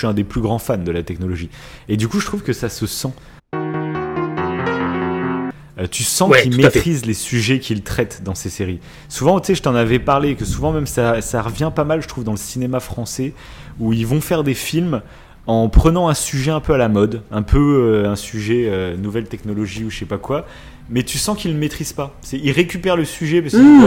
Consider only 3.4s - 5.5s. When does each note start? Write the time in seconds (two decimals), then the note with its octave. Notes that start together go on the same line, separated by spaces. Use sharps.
3.53 D#3 F#4
3.74 D#3 F#4
3.95 D#2 F#4
4.16 D#3 F4
4.37 F2 F#4
4.59 C3
4.66 A#4
4.80 F2
4.94 F#4
5.01 F2
5.23 C3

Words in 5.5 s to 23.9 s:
Euh, tu sens Ouais, qu'il maîtrise les sujets qu'il traite dans ses séries. Souvent, tu sais, je t'en avais parlé, que souvent même ça, ça revient pas mal, je trouve, dans le cinéma français, où ils vont faire des films en prenant un sujet un peu à la mode, un peu euh, un sujet euh, nouvelle technologie ou je sais pas quoi, mais tu sens qu'ils ne maîtrisent pas. C'est, ils récupèrent le sujet parce que Mmh.